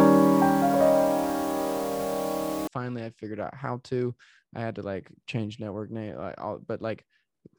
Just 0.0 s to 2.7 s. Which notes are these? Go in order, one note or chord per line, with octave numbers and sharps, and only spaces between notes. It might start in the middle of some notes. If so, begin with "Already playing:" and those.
Already playing: D#3 G3 C#4 A#5
G5
F5
C#5
D#5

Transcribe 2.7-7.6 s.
Finally, I figured out how to. I had to like change network name, like all, but like